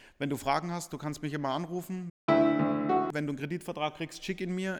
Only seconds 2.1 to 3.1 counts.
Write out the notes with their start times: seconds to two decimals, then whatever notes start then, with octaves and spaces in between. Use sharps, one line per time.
2.28 D2 E4
2.59 D2
2.89 F#4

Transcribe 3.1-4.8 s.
Wenn du einen Kreditvertrag kriegst, schick ihn mir.